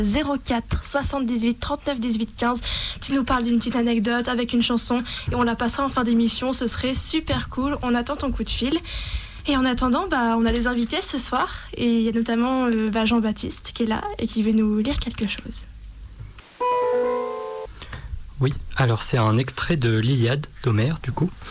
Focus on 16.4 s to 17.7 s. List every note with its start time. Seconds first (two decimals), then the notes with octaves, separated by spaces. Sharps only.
16.60 B4
16.71 D#5
16.82 A4
16.93 B3
17.03 C5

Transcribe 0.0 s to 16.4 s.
Le 04 78 39 18 15. Tu nous parles d'une petite anecdote avec une chanson et on la passera en fin d'émission. Ce serait super cool. On attend ton coup de fil. Et en attendant, bah, on a des invités ce soir. Et il y a notamment euh, bah, Jean-Baptiste qui est là et qui veut nous lire quelque chose.